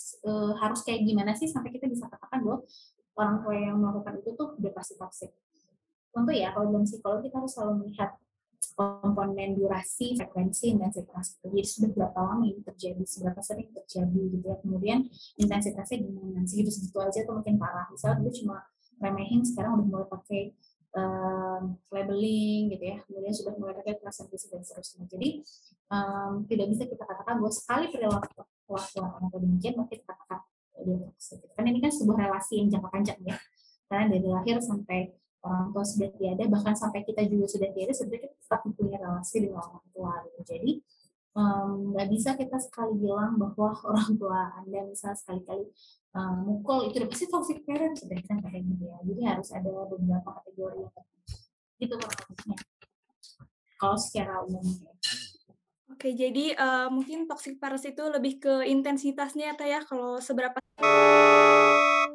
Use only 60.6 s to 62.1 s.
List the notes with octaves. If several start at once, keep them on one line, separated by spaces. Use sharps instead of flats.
D3 D4 G4 G#4 E5 C#6 D#6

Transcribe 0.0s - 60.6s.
uh, harus kayak gimana sih sampai kita bisa katakan bahwa orang tua yang melakukan itu tuh udah pasti toxic tentu ya kalau dalam psikologi kita harus selalu melihat komponen durasi, frekuensi, intensitas. Jadi sudah berapa lama ini terjadi, seberapa sering terjadi gitu ya. Kemudian intensitasnya gimana, segitu-segitu aja tuh mungkin parah. Misalnya dulu cuma remehin, sekarang udah mulai pakai um, labeling gitu ya. Kemudian sudah mulai pakai fisik dan seterusnya. Jadi um, tidak bisa kita katakan bahwa sekali perilaku orang tua demikian, maka kita katakan dia toxic. Karena ini kan sebuah relasi yang jangka panjang ya. Karena dari lahir sampai orang tua sudah tiada, bahkan sampai kita juga sudah tiada, sebenarnya kita tetap punya relasi dengan orang tua. Gitu. Jadi nggak um, bisa kita sekali bilang bahwa orang tua anda misalnya sekali-kali um, mukul itu udah pasti toxic parent sudah kita kayak gitu ya jadi harus ada beberapa kategori yang itu kurang kalau secara umum ya. Oke, jadi uh, mungkin toxic parents itu lebih ke intensitasnya ya Teh ya, kalau seberapa